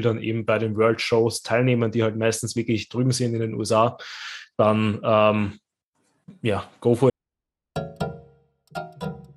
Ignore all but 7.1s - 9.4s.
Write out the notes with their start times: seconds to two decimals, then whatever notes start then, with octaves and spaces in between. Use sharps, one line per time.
7.76 C#3 A3 C#4 F#4 C#5
8.01 C#2 C#3 F3 E4 G4 A#4
8.75 D#4 F#4 G4 F5
9.01 C#2 D#3 F#3 B4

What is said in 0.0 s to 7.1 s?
dann eben bei den World Shows teilnehmen, die halt meistens wirklich drüben sind in den USA, dann ähm, ja, go for